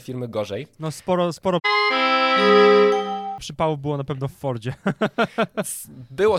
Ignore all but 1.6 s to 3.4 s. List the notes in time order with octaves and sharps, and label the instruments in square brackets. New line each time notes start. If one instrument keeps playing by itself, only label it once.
[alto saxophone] G#4 [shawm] C6
[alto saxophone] C4 [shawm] E4
[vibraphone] G3 G#4 D#6
G5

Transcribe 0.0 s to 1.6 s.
firmy gorzej. No sporo, sporo